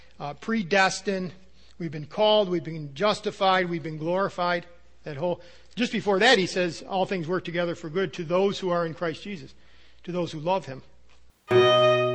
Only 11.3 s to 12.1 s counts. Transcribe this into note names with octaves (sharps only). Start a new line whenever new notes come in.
B2 D#5